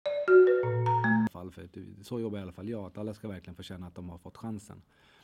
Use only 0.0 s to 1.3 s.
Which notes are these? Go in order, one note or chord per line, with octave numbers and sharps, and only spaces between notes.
D5
F#4
B4
A#2
A#5
A3